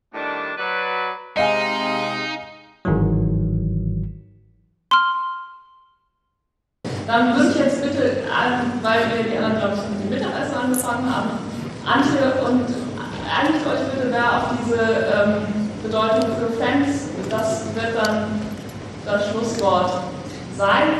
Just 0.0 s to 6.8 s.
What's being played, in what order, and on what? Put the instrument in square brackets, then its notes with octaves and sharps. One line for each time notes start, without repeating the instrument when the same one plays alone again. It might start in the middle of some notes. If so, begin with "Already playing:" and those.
[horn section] A2 D#3 G3 D4
F#3 B4 D5
[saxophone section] C3 G#3 [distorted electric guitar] D#4 [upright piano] D#5 F5 G#5
[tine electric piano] G1 G#2 D#3 E3 F#3
[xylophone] C6 F6